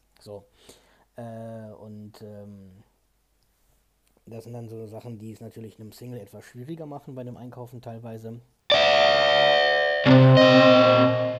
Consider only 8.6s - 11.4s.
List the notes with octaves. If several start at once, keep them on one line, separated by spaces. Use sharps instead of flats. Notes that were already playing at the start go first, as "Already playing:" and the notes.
D5 E5
C2 C3 C4
A#2 D#5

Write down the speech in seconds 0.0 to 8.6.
So. Äh, und ähm, das sind dann so Sachen, die es natürlich einem Single etwas schwieriger machen bei dem Einkaufen teilweise,